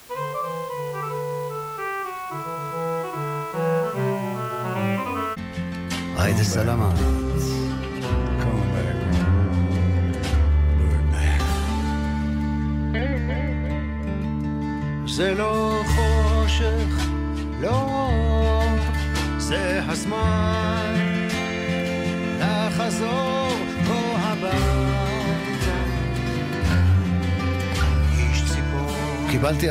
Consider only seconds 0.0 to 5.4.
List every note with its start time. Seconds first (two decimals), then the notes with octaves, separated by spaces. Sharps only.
0.10 B4
0.15 D3 C5
0.34 D5
0.42 E3 C5
0.69 D3 B4
0.93 G4
1.02 A4
1.10 B4
1.50 A4
1.78 G4
2.04 F#4
2.31 D3 E4
2.44 E3
2.56 D3
2.72 E3
3.03 F#4
3.13 D3 E4
3.52 E3 F#3
3.83 A3
3.93 C3 G3
4.20 B2
4.34 A3
4.48 B2
4.64 F#3
4.75 A2 G3
4.97 C4
5.02 F#2 B3
5.15 A3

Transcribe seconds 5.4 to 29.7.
היידה סלמה. זה לא חושך, לא, זה הזמן לחזור פה הביתה. קיבלתי